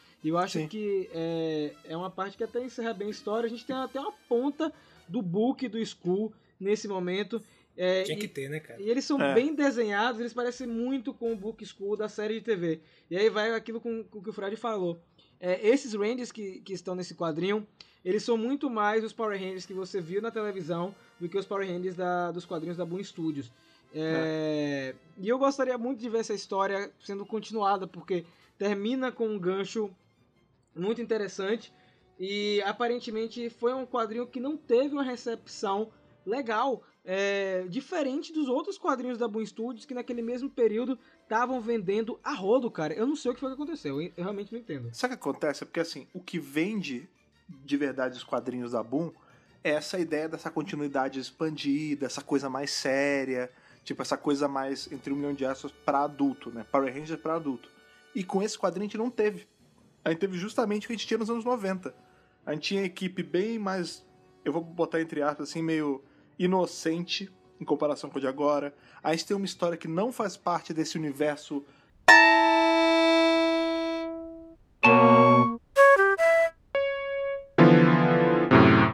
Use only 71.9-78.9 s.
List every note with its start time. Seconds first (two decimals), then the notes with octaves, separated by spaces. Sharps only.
72.08 E4 A5 A#5
74.85 B2 A#3 C#5 A5 C#6
75.77 C#5
75.97 G4
76.18 E5
76.75 C#5
77.58 D3 E3 F3 B3 F4
78.51 F#2 A2 C3